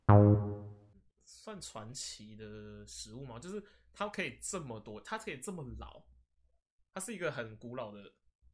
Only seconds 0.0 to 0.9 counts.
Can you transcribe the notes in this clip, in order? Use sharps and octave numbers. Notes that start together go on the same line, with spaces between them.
G#2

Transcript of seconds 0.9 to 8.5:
算传奇的食物嘛，就是它可以这么多，它可以这么老，它是一个很古老的